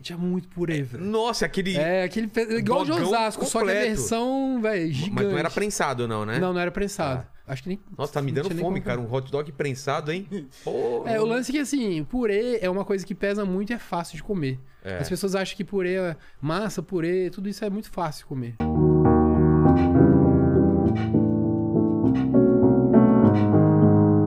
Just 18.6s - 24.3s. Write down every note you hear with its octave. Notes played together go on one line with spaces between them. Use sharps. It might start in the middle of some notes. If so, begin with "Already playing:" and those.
Already playing: D#2
D#3 F#3
D#2
D#3 F#3
F2
C#3 E3 G3
F2
C#3 E3 G3
A2
E3 A3 D4
A2
E3 A3 D4
C2
B2 F#3 A3 C#4
C2
B2 F#3 A3 C#4
G#2
D#3 G#3
G#2